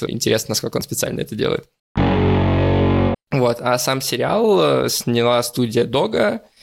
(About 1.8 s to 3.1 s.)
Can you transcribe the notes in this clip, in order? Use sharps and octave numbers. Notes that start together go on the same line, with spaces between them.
F#1